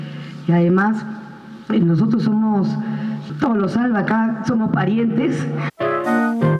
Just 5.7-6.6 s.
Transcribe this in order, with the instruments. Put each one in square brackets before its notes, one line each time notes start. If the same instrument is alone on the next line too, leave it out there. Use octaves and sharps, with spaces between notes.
[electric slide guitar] F4 C#5 D5 [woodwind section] G#4 E5
[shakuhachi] A#3 [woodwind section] D4 D#5 F#5
[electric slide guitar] D#3 F4 G4 [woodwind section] C5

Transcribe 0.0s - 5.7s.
Y además, eh, nosotros somos, todos los Alba acá, somos parientes.